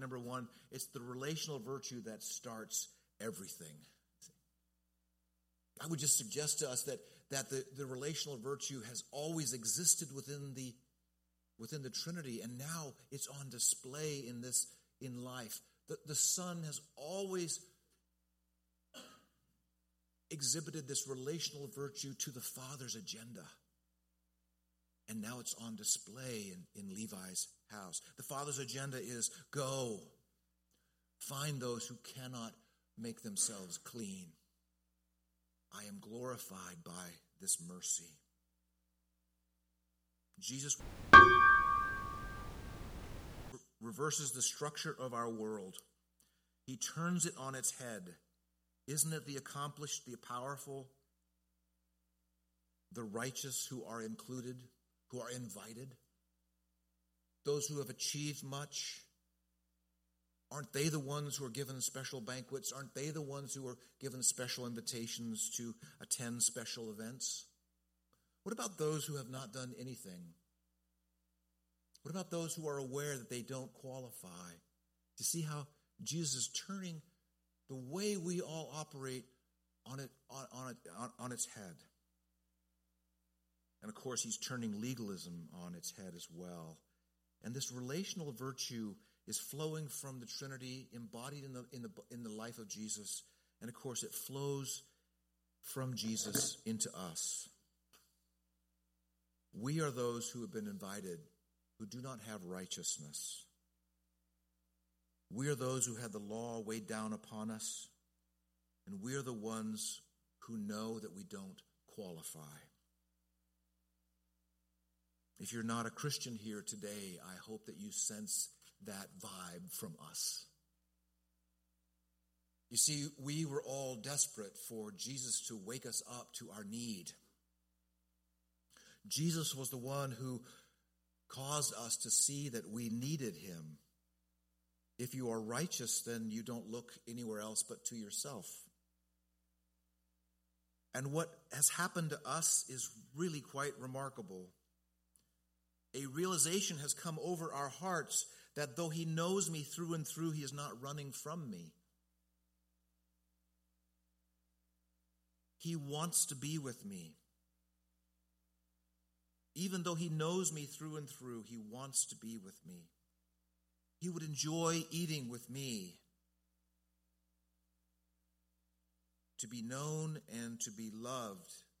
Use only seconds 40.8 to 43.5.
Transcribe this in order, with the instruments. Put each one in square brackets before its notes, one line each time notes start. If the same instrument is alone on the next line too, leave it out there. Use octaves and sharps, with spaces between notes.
[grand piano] C#6 D6 G6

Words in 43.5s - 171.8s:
re- reverses the structure of our world. He turns it on its head. Isn't it the accomplished, the powerful, the righteous who are included, who are invited? Those who have achieved much? Aren't they the ones who are given special banquets? Aren't they the ones who are given special invitations to attend special events? What about those who have not done anything? What about those who are aware that they don't qualify? To see how Jesus is turning the way we all operate on it on, on it on, on its head. And of course, he's turning legalism on its head as well. And this relational virtue is flowing from the Trinity, embodied in the, in the, in the life of Jesus. And of course, it flows from Jesus into us. We are those who have been invited who do not have righteousness. We are those who had the law weighed down upon us, and we are the ones who know that we don't qualify. If you're not a Christian here today, I hope that you sense that vibe from us. You see, we were all desperate for Jesus to wake us up to our need. Jesus was the one who caused us to see that we needed him. If you are righteous, then you don't look anywhere else but to yourself. And what has happened to us is really quite remarkable. A realization has come over our hearts that though he knows me through and through, he is not running from me. He wants to be with me. Even though he knows me through and through, he wants to be with me. He would enjoy eating with me. To be known and to be loved,